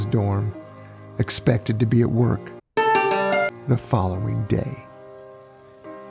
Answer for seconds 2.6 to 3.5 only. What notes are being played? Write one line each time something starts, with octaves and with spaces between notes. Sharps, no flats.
A4
G4
G3
F5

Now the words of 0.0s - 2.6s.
dorm, expected to be at work